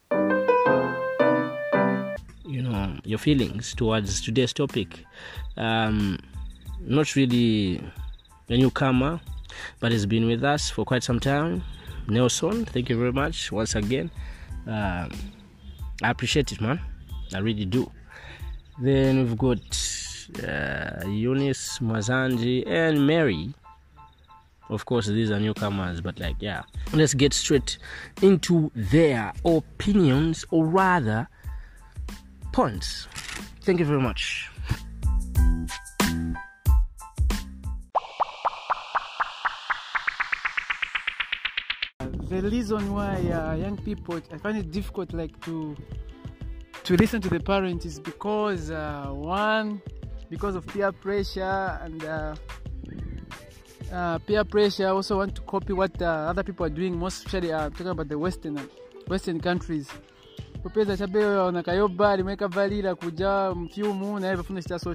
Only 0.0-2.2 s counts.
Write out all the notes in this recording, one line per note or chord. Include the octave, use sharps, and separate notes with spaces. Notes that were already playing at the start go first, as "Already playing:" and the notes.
G#2 G3 B3 D5
C5
B4
F2 C3 F3 G#3 B3 C5
C3 D#3 B3 D5
C3 G3 B3 D5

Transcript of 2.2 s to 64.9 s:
you know, your feelings towards today's topic. Um, not really a newcomer, but has been with us for quite some time. Nelson, thank you very much once again. Um, I appreciate it, man. I really do. Then we've got uh, Eunice Mwazanji and Mary. Of course, these are newcomers, but like, yeah. Let's get straight into their opinions, or rather, Thank you very much. the reason why uh, young people I find it difficult like to to listen to the parents is because uh, one because of peer pressure and uh, uh, peer pressure I also want to copy what uh, other people are doing most especially uh, talking about the western western countries popeza chabe na kayoba limwe valira kuja mfyumu naye bafuna chitaso